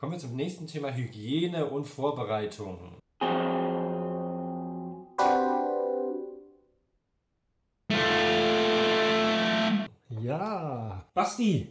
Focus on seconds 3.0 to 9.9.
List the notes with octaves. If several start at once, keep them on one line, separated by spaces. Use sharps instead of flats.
F2 F#3 C4 G#4
C4 D4 F#4 G4 B4 C5
A3 F4